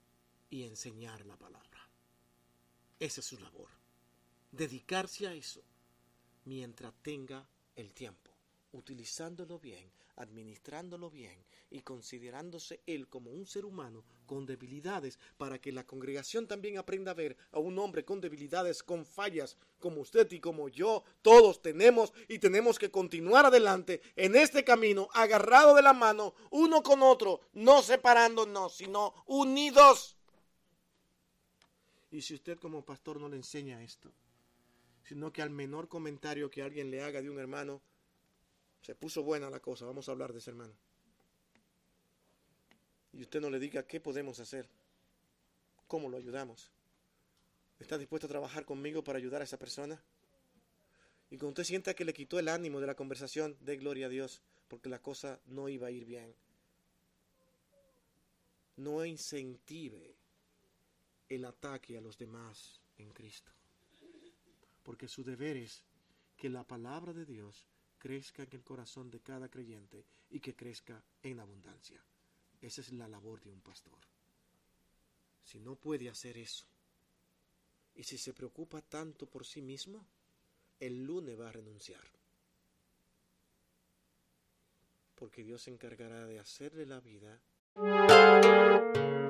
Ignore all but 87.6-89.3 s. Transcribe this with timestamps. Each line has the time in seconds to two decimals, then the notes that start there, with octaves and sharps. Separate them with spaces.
87.78 G3 G#4
88.09 A4 C5 F5 F#5
88.43 A#3
88.95 C#3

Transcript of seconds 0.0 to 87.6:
y enseñar la palabra. Esa es su labor. Dedicarse a eso mientras tenga el tiempo, utilizándolo bien, administrándolo bien y considerándose él como un ser humano con debilidades para que la congregación también aprenda a ver a un hombre con debilidades, con fallas, como usted y como yo, todos tenemos y tenemos que continuar adelante en este camino, agarrado de la mano, uno con otro, no separándonos, sino unidos. Y si usted como pastor no le enseña esto, sino que al menor comentario que alguien le haga de un hermano, se puso buena la cosa, vamos a hablar de ese hermano. Y usted no le diga qué podemos hacer, cómo lo ayudamos. ¿Está dispuesto a trabajar conmigo para ayudar a esa persona? Y cuando usted sienta que le quitó el ánimo de la conversación, dé gloria a Dios, porque la cosa no iba a ir bien. No incentive el ataque a los demás en Cristo, porque su deber es que la palabra de Dios crezca en el corazón de cada creyente y que crezca en abundancia. Esa es la labor de un pastor. Si no puede hacer eso, y si se preocupa tanto por sí mismo, el lunes va a renunciar. Porque Dios se encargará de hacerle la vida